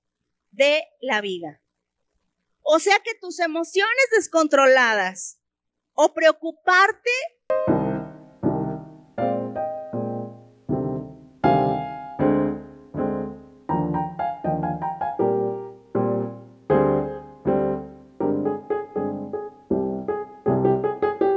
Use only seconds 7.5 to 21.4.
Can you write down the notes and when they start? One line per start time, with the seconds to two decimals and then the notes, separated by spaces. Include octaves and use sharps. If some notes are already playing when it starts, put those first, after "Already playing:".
Already playing: C5 D#5
7.67 C2 C3 D#3
8.43 C2 C3 D#3
9.18 A#2 G#3 C4 D5 F5
9.56 D#5 G5
9.93 A#2 G#3 C4
10.69 D2 C3 D#3 G3 C4
11.43 D2 C3 D#3 G3 C4 F5 G#5
12.19 D2 D3 G#3 C4
12.94 D2 D3 G#3 C4
13.69 D#2 D3 F3 G5 A#5
13.94 G5 A#5
14.19 F5 G#5
14.44 D#2 D3 F3 D#5 G5
14.63 F5 G#5
14.82 G5 A#5
15.01 F5 G#5
15.19 A#2 G3 C4 G4 A#4
15.95 A#2 G3 C4
16.70 D2 D3 G3 C4 G#4 C5
17.45 D2 D3 G3 C4
18.20 G2 D3 G#3 C4 G4 A#4
18.45 G#4
18.70 G#4
18.96 G2 D3 G#3 C4 G#4
19.33 G#4
19.70 C2 C3 G3 C4 G4
20.08 G#4
20.46 C2 C3 G3 C4 G#4
20.65 G4
20.84 G#4
21.02 G#4
21.21 G4